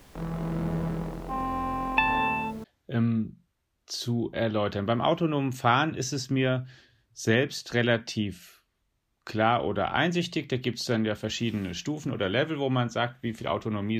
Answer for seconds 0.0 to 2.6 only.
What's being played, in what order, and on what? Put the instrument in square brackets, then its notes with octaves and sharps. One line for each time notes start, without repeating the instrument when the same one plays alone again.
[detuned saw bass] F1 [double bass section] D#2 E3 G#3
[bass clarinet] C4
[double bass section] D#2 A#2 A3 [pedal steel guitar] A5